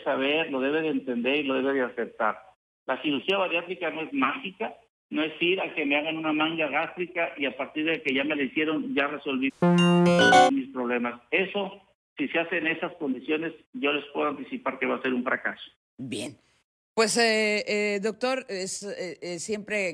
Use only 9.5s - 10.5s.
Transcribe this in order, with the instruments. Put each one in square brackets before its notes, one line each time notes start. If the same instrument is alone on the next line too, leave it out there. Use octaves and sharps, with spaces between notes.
[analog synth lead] F3
[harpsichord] A#5
F3
[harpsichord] A#1 B3 [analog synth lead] F#6
[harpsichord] C4 D4 F#4 [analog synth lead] F#5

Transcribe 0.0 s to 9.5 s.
saber, lo debe de entender y lo debe de aceptar. La cirugía bariátrica no es mágica, no es ir a que me hagan una manga gástrica y a partir de que ya me la hicieron ya resolví